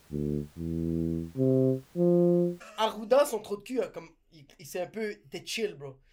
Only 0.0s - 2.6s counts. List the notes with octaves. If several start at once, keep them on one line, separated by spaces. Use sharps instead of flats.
D2
E2
C3
F3